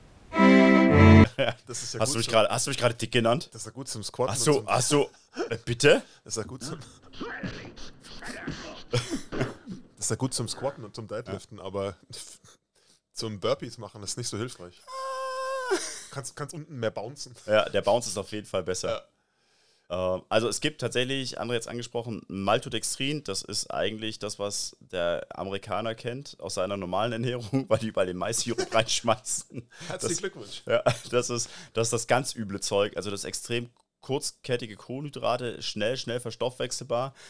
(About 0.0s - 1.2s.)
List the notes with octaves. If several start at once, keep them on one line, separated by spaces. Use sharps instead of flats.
G3 C4 E4
F#2 D3 A3 E4